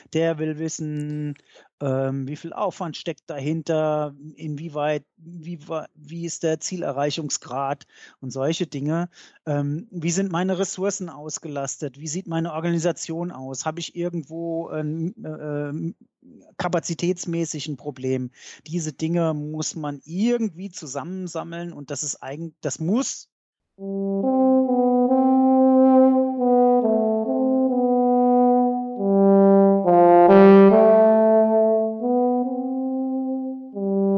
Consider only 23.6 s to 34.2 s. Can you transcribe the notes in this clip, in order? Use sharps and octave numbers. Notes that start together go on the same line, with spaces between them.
G3
C4
B3
C4
B3
A3
C4
B3
G3
F3
G3
A3
B3
C4
G3